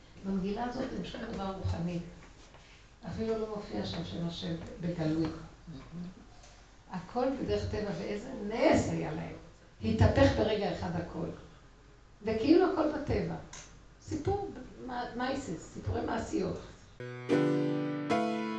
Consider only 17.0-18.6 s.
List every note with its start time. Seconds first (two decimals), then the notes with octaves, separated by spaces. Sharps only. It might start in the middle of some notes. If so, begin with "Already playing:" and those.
Already playing: B2 B3
17.29 D3 F3 B3 D4 G4
18.10 A3 E4 B4 F5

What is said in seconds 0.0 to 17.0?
במגילה הזאת אין שום דבר רוחני. אפילו לא מופיע שם שם השם בגלוי. הכל בדרך טבע, ואיזה נס היה להם. התהפך ברגע אחד הכל. וכאילו הכל בטבע. סיפור מייסיס, סיפורי מעשיות.